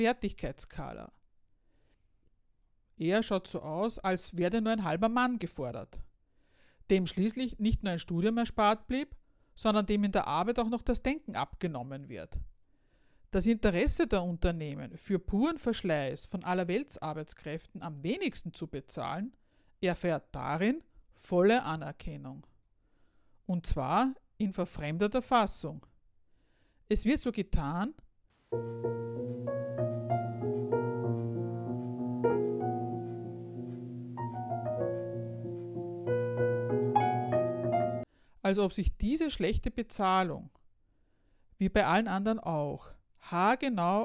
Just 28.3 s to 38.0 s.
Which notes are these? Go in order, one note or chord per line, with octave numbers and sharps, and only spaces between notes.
A#2 A#4
A#2 A#4
B2 B4
B2 C#5
A#2 D#5
A#2 F5
B2 G#4
B2 A#4
A#2
F3
B2
B2
A#4
F3 G#4
A#2 F#5
F3
F3
B2
B2
A#2 A#5
F#5
A#2 F5
D#5
B4
F3 C#5
A#2
F3
F3
A#2 B4
A#2 B4
B2 G#4
G#5
B2 F#5
F3 D#5
A#2 D#5
F5
D#5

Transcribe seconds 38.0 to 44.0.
als ob sich diese schlechte Bezahlung, wie bei allen anderen auch, haargenau